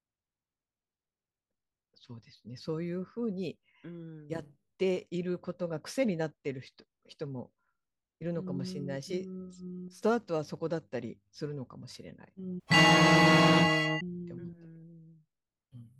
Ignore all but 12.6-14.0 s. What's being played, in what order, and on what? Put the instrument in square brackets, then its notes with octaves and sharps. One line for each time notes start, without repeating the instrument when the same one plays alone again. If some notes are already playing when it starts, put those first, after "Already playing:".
[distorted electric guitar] F2 E3 [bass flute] D#3 [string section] E5 G#5 C#6 [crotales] B6 F7